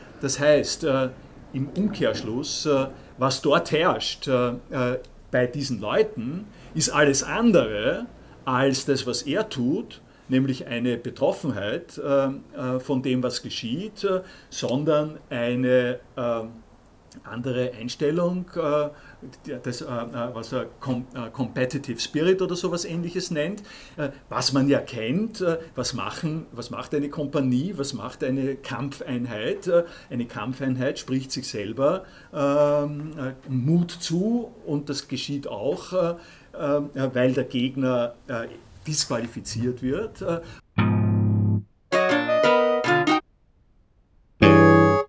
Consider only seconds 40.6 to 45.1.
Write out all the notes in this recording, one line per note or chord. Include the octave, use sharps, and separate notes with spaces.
G#2 B2 F3
F#3 F#4 C#5 D#5
A#2 D4
D#5
B3 A#4 B4
B2 D3 F4
D#4 F#4 G5
G2 E3 G#4 C#5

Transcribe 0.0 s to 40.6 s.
das heißt, im Umkehrschluss, was dort herrscht bei diesen Leuten, ist alles andere als das, was er tut, nämlich eine Betroffenheit von dem, was geschieht, sondern eine andere Einstellung, das, äh, äh, was er Competitive Spirit oder sowas ähnliches nennt, was man ja kennt, was, machen, was macht eine Kompanie, was macht eine Kampfeinheit. Eine Kampfeinheit spricht sich selber ähm, Mut zu und das geschieht auch, weil der Gegner disqualifiziert wird